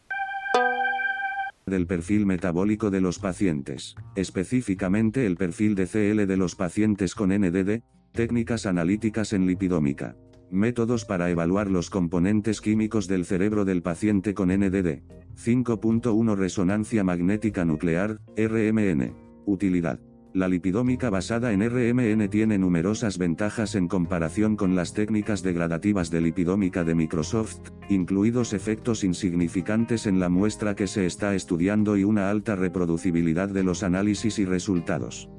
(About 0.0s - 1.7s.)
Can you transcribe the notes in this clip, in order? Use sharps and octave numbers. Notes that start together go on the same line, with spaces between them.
G5
B3